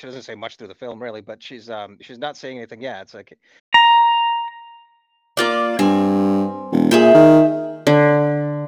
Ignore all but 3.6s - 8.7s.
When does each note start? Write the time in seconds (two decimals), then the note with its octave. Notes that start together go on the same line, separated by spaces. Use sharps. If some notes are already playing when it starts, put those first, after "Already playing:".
3.74 A#5
5.37 A#3 F4 D5
5.79 G2 C4 G#5
6.72 E1
6.91 A#2 G#4 E5 G5
7.14 D#3
7.87 D3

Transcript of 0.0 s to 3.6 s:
She doesn't say much through the film, really, but she's um she's not saying anything. Yeah, it's like,